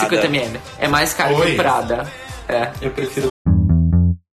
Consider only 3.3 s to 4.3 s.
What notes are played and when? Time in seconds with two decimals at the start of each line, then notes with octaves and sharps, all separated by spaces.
3.46 E2 G2
3.69 E2
3.93 F2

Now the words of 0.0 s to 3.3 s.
o Prada. 50 ml. É mais caro que Oi. o Prada. É. Eu prefiro